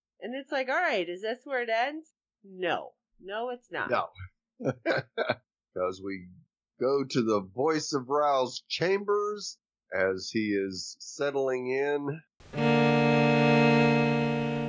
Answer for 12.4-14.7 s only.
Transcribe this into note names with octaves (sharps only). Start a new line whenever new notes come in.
D3 A#3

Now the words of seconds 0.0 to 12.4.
And it's like, all right, is this where it ends? No. No, it's not. No. Because we go to the voice of Rao's chambers as he is settling in